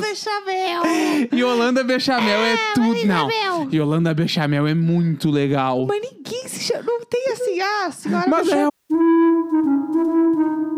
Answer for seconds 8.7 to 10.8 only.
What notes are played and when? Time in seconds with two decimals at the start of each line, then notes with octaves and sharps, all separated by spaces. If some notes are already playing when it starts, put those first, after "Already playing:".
8.90 D#4
8.95 E4
9.50 D#4
9.65 C#4
9.93 E4
10.06 E4
10.35 D#4